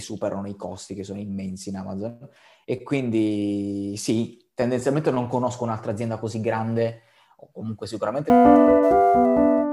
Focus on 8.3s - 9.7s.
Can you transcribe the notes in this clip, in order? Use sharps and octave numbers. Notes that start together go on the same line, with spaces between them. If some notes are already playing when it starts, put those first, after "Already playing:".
Already playing: B3 F5
D4
E5
B4
E5
G4 F5
B3
E5
D4